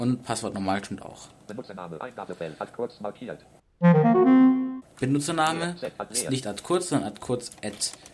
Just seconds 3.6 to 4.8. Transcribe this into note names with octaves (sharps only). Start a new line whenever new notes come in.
F3
D#3
A#3
F#4
C4